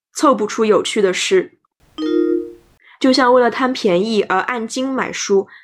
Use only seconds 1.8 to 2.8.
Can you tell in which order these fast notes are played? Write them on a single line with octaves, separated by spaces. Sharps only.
D#4 A#4 F4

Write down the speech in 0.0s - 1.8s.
凑不出有趣的诗，